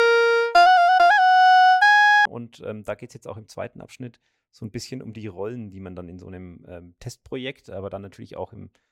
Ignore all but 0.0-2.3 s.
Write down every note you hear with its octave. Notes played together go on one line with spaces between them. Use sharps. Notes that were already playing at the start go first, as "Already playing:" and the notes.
Already playing: A#4
F5
F#5
F5
F#5
F5
G#5
F#5
G#5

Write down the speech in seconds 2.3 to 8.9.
Und ähm, da geht es jetzt auch im zweiten Abschnitt so ein bisschen um die Rollen, die man dann in so einem ähm, Testprojekt, aber dann natürlich auch im